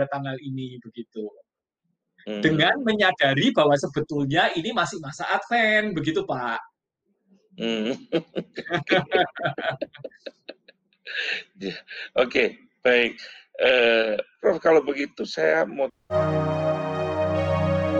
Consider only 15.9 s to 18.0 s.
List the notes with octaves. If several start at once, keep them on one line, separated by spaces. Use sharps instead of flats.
F#2 D#3 D#5
D#5
D#5
C#5